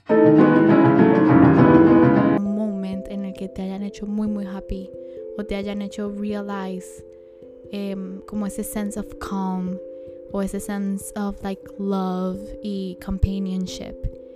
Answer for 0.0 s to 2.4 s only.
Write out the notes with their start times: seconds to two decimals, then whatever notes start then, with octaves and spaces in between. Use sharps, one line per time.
0.09 E3 A3 D#4 A4
0.25 D#3
0.38 G#3 B3 F#4 B4
0.54 A2
0.68 E3 G#3 C#4 E4
0.84 C#3
0.99 F#3 A3
1.13 G#1
1.27 F#2 C#3 E3
1.42 D#2
1.57 C#3 G#3 B3 E4
1.73 A2
1.87 G#3 B3
2.02 C#3
2.16 E3 G#3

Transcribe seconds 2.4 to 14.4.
un momento en el que te hayan hecho muy muy happy o te hayan hecho realize um, como ese sense of calm o ese sense of like love y companionship